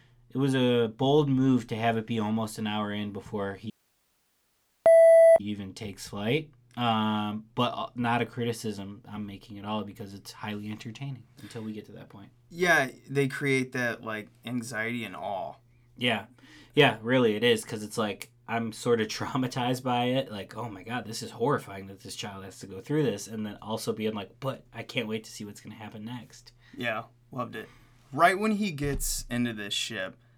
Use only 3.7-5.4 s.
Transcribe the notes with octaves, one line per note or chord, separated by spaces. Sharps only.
E5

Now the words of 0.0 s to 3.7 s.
it was a bold move to have it be almost an hour in before he